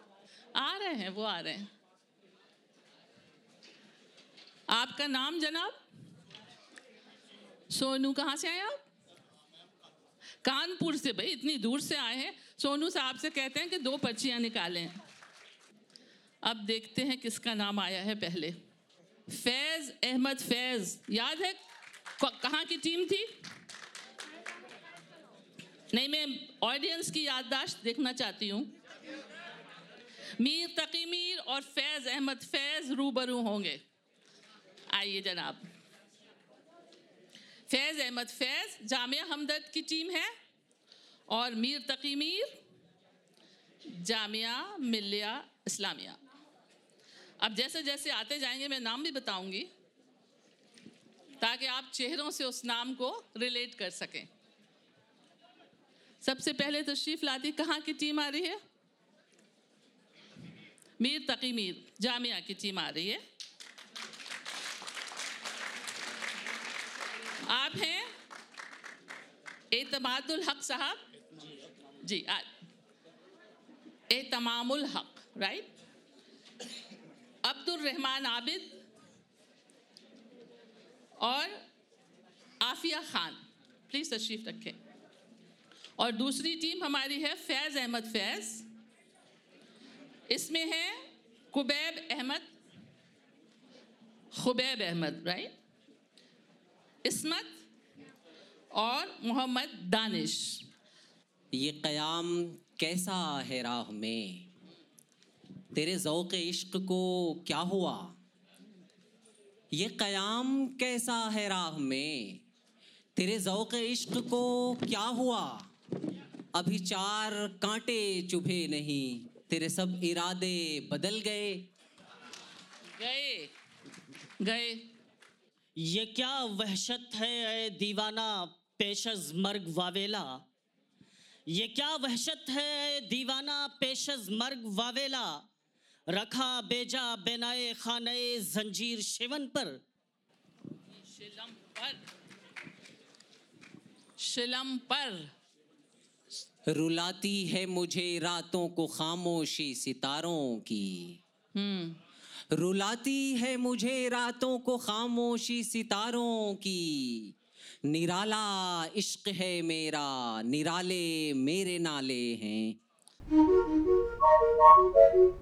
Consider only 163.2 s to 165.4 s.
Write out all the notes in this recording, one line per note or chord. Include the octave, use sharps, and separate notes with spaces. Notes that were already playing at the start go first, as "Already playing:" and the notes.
D#4
F#4 A#4
D#4
F#4 A#4
A#4
D#5 A#5 C#6
A#4
D#5 A#5 C#6
F#4
A#4 C#5 E5
F#4